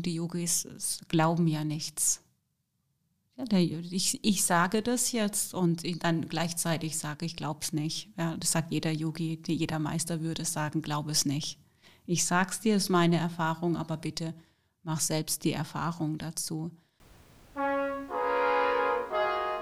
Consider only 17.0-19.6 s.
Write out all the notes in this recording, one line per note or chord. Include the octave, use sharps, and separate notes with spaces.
C#4
A#3 C#4 F4 G#4 A#4 B4
A#3 F4 F#4 G#4 D#5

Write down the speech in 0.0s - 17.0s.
Die Yogis glauben ja nichts. Ja, der, ich, ich sage das jetzt und dann gleichzeitig sage ich, glaub's nicht. Ja, das sagt jeder Yogi, jeder Meister würde sagen, glaub es nicht. Ich sag's dir, ist meine Erfahrung, aber bitte mach selbst die Erfahrung dazu.